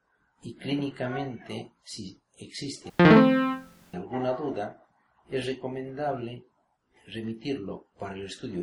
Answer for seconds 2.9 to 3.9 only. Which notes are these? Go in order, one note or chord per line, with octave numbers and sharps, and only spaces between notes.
F3
D#3
A3
C4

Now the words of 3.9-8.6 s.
alguna duda, es recomendable remitirlo para el estudio